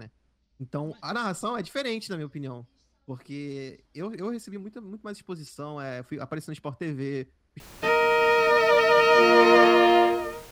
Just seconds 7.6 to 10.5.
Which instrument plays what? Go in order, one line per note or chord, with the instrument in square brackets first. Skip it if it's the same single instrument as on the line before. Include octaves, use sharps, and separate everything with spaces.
[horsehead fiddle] A#4 D#5
[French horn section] A#3 F4